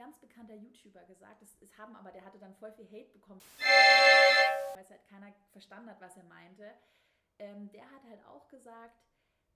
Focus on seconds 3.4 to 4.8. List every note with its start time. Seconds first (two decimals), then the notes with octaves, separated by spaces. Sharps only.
3.64 C#5 D#5 G5 E6 A6 C7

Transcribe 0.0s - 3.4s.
ganz bekannter YouTuber gesagt, das, das haben aber, der hatte dann voll viel Hate bekommen,